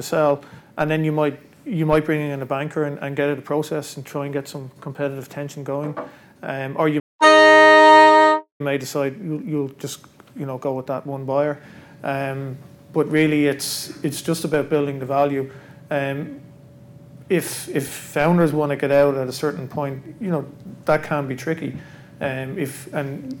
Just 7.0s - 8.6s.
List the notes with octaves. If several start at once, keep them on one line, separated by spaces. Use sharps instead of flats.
D#4 G#4 D#5 A#5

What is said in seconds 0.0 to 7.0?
sell, and then you might you might bring in a banker and, and get it a process and try and get some competitive tension going, um, or you